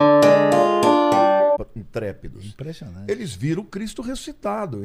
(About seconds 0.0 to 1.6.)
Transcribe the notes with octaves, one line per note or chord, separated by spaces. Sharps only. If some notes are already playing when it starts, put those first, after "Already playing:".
Already playing: D3 D4
G#3
F4
D4
G3